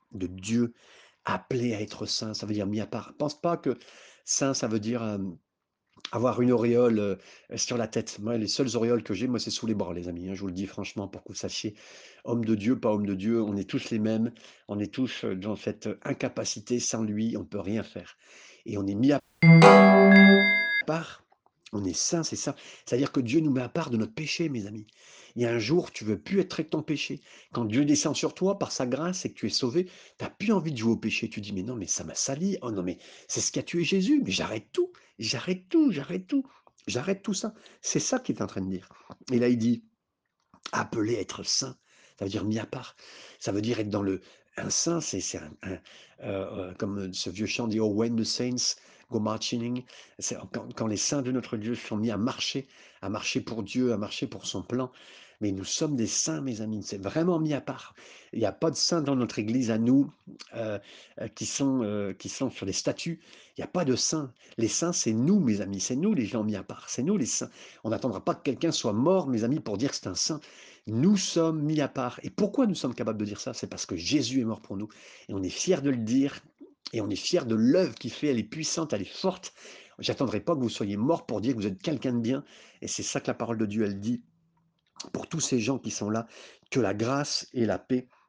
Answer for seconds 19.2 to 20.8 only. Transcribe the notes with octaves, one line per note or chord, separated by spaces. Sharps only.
E3 C7
G3 B3 C#4 E4
G#6 C7